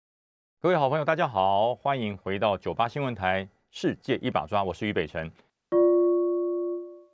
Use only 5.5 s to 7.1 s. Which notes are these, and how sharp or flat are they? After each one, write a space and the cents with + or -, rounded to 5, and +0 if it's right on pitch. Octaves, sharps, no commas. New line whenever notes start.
F4 +0 D5 +0 C#6 +0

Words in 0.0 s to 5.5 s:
各位好朋友，大家好，欢迎回到九八新闻台《世界一把抓》，我是于北辰。